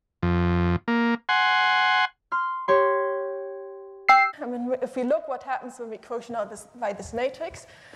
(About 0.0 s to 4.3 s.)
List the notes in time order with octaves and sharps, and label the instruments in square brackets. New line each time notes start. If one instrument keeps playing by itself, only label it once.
[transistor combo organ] F2
A#3
F#5 G#5 C6
[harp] C6 F6
G4 C#5 C6
[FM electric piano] G5 E6 C7